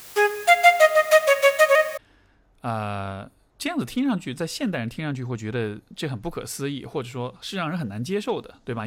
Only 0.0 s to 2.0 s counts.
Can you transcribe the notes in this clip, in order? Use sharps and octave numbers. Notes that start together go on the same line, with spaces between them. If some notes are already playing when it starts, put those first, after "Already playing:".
G#4
F5
F5
D#5
D#5
D#5
C#5
C#5
D#5
C#5
D#5